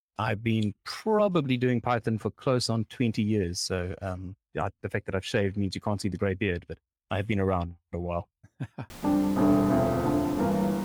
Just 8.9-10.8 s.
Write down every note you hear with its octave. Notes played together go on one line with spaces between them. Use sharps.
F2 D3 G3 D4
E1 D2 D3 G3
E1 D2 C3 F3 C4
F2 D3 A3
G1 G2 E3 A#3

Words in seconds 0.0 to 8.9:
I've been probably doing Python for close on 20 years. So um, the fact that I've shaved means you can't see the gray beard, but I've been around for a while.